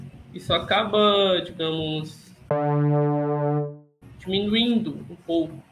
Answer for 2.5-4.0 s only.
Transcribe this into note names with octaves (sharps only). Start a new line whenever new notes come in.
D3